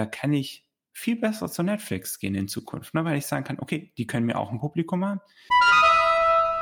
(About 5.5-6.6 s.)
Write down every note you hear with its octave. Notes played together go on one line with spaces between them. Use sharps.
B5
F6
D#6
E5